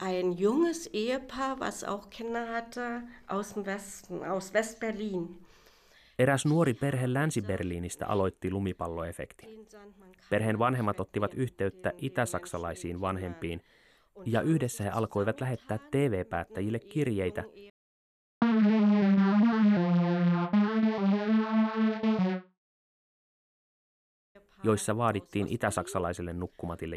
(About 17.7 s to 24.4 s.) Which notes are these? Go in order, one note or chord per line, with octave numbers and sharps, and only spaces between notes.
A#3
A3
G#3
A3
G#3
G3
G3
G#3
A#3
A3
G#3
F3
G#3
A3
A3
G3
G#3
A3
A3
F#3